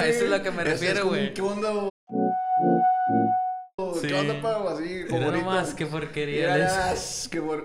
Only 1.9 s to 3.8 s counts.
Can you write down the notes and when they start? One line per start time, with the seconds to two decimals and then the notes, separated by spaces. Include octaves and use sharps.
2.09 B2 F#3 A3 C#4 F#5
2.58 D3 F3 A#3 C#4
3.07 A2 F3 A#3 C#4